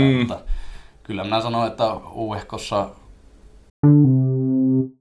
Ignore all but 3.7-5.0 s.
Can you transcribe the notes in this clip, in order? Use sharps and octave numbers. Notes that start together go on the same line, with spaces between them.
D3
C3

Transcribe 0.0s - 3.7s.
Mm. Mutta kyllä minä sanon, että uehkossa